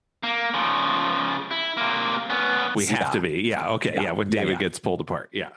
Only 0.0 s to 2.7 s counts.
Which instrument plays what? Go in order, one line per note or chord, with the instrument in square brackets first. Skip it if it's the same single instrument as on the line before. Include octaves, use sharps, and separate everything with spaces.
[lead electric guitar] A#3
C#3 F3
E4
C3 A#3
B3 C#4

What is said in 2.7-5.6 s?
We have yeah. to be. Yeah. Okay. Yeah. Yeah. when David yeah. gets pulled apart. Yeah.